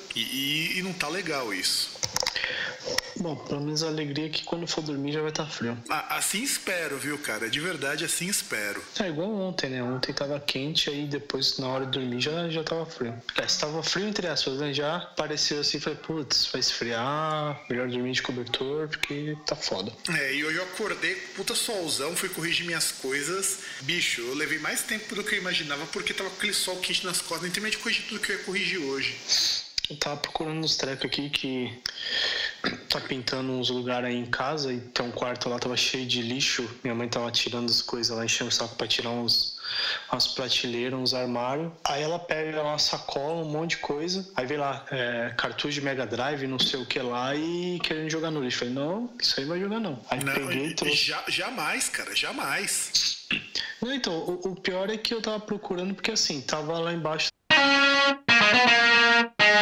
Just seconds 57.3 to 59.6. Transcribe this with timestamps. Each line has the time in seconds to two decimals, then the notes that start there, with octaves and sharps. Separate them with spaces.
57.51 D#4
57.57 C#4
58.29 A#3
58.41 G#3
58.54 B3
58.67 A#3
59.40 G#3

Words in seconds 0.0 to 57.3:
E, e- e não tá legal isso. Bom, pelo menos a alegria é que quando for dormir já vai estar frio. Ah, assim espero, viu, cara? De verdade, assim espero. É igual ontem, né? Ontem tava quente, aí depois na hora de dormir já, já tava frio. É, estava frio entre aspas, né? Já apareceu assim, falei, putz, vai esfriar, melhor dormir de cobertor, porque tá foda. É, e hoje eu acordei puta solzão, fui corrigir minhas coisas. Bicho, eu levei mais tempo do que eu imaginava porque tava com aquele sol quente nas costas. Nem terminei de corrigir tudo que eu ia corrigir hoje. Tava procurando uns trecos aqui que tá pintando uns lugares aí em casa e tem um quarto lá, tava cheio de lixo. Minha mãe tava tirando as coisas lá, enchendo o saco pra tirar uns, umas prateleiras, uns armários. Aí ela pega uma sacola, um monte de coisa. Aí vem lá, é, cartucho de Mega Drive, não sei o que lá, e querendo jogar no lixo. Falei, não, isso aí não vai jogar não. Aí Não, peguei e trouxe. ja- jamais, cara, jamais. Não, então, o, o pior é que eu tava procurando, porque assim, tava lá embaixo